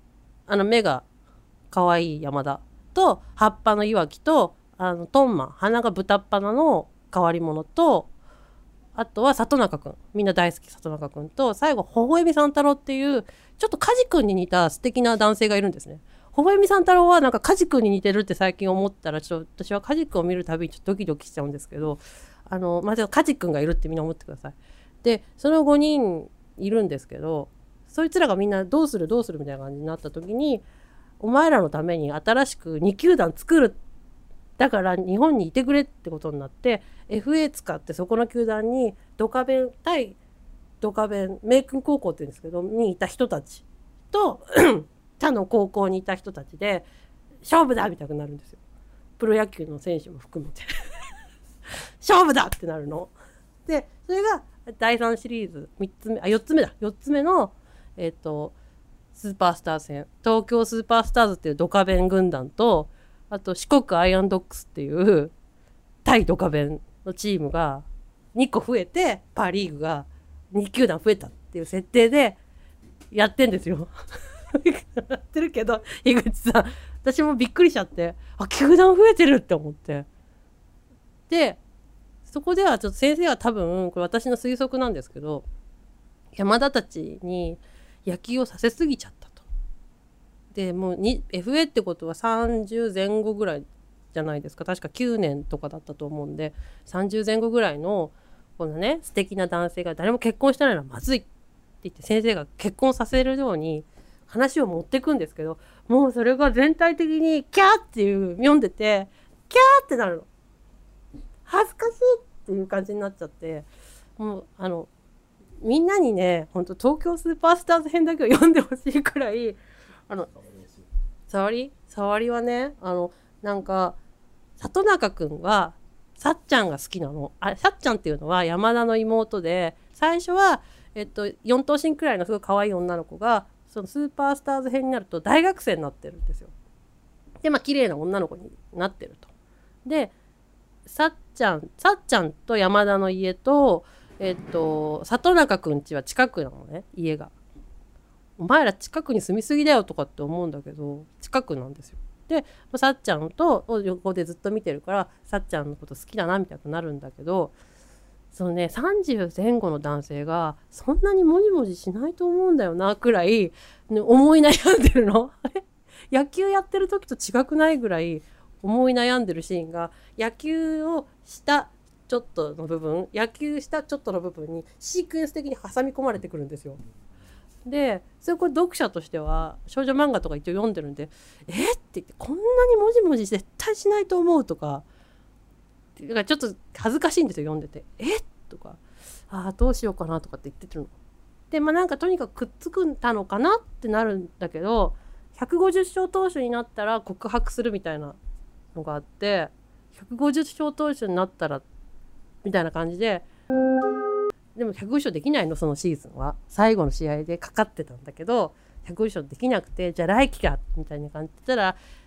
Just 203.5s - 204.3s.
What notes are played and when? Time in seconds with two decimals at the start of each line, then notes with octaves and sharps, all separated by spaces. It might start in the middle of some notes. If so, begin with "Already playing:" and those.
Already playing: C4 C5
203.82 G#4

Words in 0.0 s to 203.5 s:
あの、目が可愛い山田と、葉っぱのいわきと、あの、トンマン、鼻が豚っ鼻の変わり者と、あとは里中くん。みんな大好き里中くんと、最後、微笑み三太郎っていう、ちょっと梶くんに似た素敵な男性がいるんですね。微笑み三太郎はなんか梶くんに似てるって最近思ったら、ちょっと私は梶くんを見るたびにちょっとドキドキしちゃうんですけど、あの、まあ、梶くんがいるってみんな思ってください。で、その5人いるんですけど、そいつらがみんなどうするどうするみたいな感じになった時に、お前らのために新しく2球団作る だから日本にいてくれってことになって FA 使ってそこの球団にドカベン対 ドカベンメイクン高校って言うんですけどにいた人たちと他の高校にいた人たちで勝負だみたいになるんですよ。プロ野球の選手も含めて勝負だってなるの。でそれが 第3シリーズ3つ目あ4つ目だ4つ目の えっ、ー、とスーパースター戦東京スーパースターズっていうドカベン軍団とあと四国アイアンドックスっていう対ドカベンのチームが 2個増えて、パー・リーグが 2球団増えたっていう設定で やってんですよ。やってるけど、井口さん、私もびっくりしちゃって、あ、球団増えてるって思って。で、そこではちょっと先生は多分、これ私の推測なんですけど、山田たちに野球をさせすぎちゃった。でもう FA ってことは30前後ぐらい じゃないですか。確か9年とかだったと思うんで 30前後ぐらいの このね素敵な男性が誰も結婚してないのはまずいって言って先生が結婚させるように話を持ってくんですけどもうそれが全体的にキャーっていう読んでてキャーってなるの。恥ずかしいっていう感じになっちゃってもうあのみんなにねほんと東京スーパースターズ編だけを読んでほしいくらいあの触り？触りはねあのなんか里中くんはさっちゃんが好きなのあさっちゃんっていうのは山田の妹で最初は、えっと、4頭身くらいのすごい可愛い女の子がそのスーパースターズ編になると大学生になってるんですよ。でまあ綺麗な女の子になってると。でさっちゃんさっちゃんと山田の家とえっと里中くんちは近くなのね家が。お前ら近くに住みすぎだよとかって思うんだけど近くなんですよ。でさっちゃんと横でずっと見てるからさっちゃんのこと好きだなみたいになるんだけど そのね30前後の男性がそんなにもじもじしないと思うんだよなくらい、ね、思い悩んでるの。野球やってる時と違くないぐらい思い悩んでるシーンが野球をしたちょっとの部分野球したちょっとの部分にシークエンス的に挟み込まれてくるんですよ。でそれこれ読者としては少女漫画とか一応読んでるんで「えっ?」て言って「こんなにもじもじ絶対しないと思う」とかだからちょっと恥ずかしいんですよ読んでて「えっ?」とか「ああどうしようかな」とかって言ってるの。でまあなんかとにかくくっつくんたのかなってなるんだけど 150勝投手になったら告白するみたいな のがあって 150勝投手になったら みたいな感じで